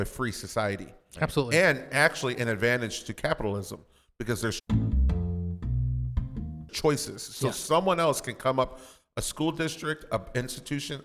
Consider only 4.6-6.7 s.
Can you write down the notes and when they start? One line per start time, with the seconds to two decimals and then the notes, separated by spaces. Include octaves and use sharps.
4.70 A1 C4
4.92 C2
5.09 F2
5.62 B1
6.17 C3
6.36 D#2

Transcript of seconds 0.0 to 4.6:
free society. Absolutely. And actually an advantage to capitalism because there's